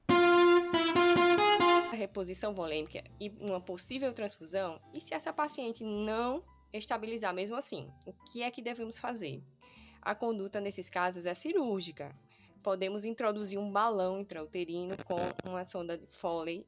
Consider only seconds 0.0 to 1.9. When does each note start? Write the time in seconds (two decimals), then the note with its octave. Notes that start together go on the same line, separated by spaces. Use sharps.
0.10 F4
0.74 E4
0.96 F4
1.17 F4
1.38 G#4
1.60 F4